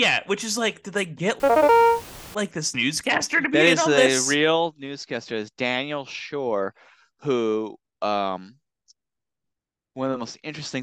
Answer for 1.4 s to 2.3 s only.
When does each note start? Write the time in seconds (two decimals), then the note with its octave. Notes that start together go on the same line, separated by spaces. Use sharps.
1.43 C#4
1.49 A#3
1.56 D#4
1.62 D4
1.69 A#4